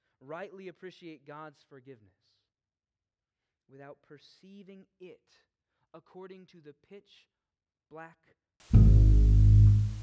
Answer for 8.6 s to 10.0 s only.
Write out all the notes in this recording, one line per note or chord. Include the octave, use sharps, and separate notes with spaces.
G#1 G#2